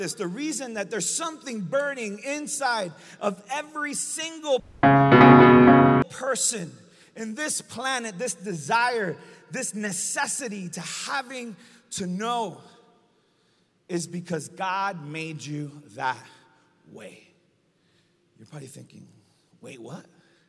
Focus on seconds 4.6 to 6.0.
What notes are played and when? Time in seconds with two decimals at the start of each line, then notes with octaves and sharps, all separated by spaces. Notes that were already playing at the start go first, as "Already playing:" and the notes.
4.83 C#3
5.12 B2
5.21 C#3
5.29 B2
5.40 B2
5.67 C#3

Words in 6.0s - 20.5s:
person in this planet, this desire, this necessity to having to know is because God made you that way. You're probably thinking, wait, what?